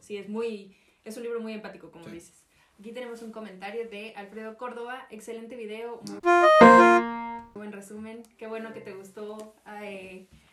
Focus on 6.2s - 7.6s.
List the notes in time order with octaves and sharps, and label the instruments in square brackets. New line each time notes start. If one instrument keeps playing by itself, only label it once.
[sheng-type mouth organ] F4
D#5
[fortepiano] A#3 [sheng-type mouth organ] C5
[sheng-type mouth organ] F4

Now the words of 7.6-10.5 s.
buen resumen. Qué bueno que te gustó, eh,